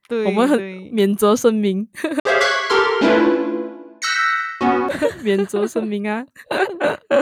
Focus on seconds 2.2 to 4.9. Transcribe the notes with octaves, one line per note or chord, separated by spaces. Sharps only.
G4 G#4 C5 C#5 E5 F5
C#6 D6 F#6 G#6 B6 C7
G4 A4 A#4 C6 F6
A3 C#4 D4 E4 F4 B4
E6 F#6 G6 A#6 B6 C#7
B3 C#4 F#4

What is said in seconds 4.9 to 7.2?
免责声明啊！